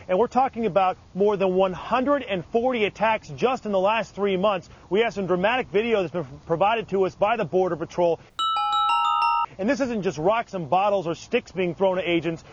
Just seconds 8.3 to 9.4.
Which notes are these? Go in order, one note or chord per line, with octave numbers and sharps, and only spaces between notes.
E6 F#7
G#5
E6
A#5 F7
D#6
A#5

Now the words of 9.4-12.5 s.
And this isn't just rocks and bottles or sticks being thrown at agents.